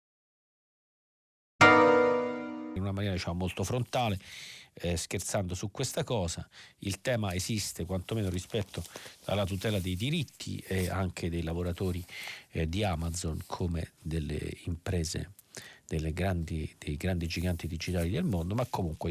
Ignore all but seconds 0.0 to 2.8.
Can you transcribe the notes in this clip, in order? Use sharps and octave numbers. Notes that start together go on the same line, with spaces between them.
B3 D#4 A#4 D5 F5 F#5